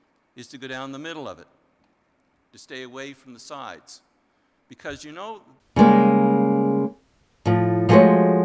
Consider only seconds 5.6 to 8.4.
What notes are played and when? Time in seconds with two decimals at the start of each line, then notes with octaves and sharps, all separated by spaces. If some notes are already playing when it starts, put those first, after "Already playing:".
5.76 C#3 G3 G#3 A#3
7.46 A2 F3
7.89 F3 G#3 A3 F#4 C5 C#5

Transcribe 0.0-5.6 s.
is to go down the middle of it, to stay away from the sides. Because you know,